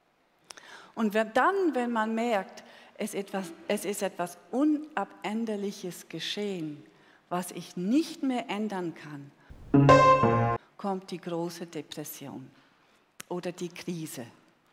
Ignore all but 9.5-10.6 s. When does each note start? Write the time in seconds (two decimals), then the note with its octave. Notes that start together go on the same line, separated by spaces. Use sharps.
9.74 C#3
9.89 C5
10.23 A#2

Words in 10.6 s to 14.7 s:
kommt die große Depression oder die Krise